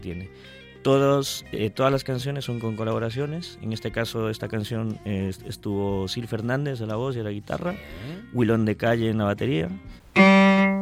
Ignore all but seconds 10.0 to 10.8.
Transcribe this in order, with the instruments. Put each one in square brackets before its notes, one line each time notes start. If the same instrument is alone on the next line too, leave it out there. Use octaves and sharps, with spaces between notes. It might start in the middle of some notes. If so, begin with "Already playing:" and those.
[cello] G3